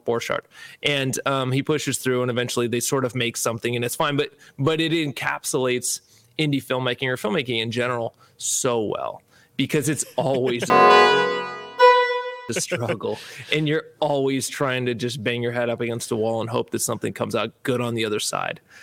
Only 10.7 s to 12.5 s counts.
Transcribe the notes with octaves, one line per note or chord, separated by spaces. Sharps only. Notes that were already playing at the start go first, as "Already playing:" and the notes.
Already playing: F#2 C#3 G#3 B3
B4
B4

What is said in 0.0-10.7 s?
Borchardt, and um, he pushes through, and eventually they sort of make something, and it's fine. But but it encapsulates indie filmmaking or filmmaking in general so well because it's always